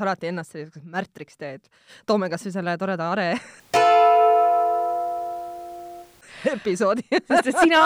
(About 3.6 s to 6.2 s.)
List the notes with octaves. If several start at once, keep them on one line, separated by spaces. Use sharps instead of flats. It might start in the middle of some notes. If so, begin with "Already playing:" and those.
F4 A4 B4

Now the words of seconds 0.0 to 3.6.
alati ennast selliseks märtriks teed. toome kasvõi selle toreda Are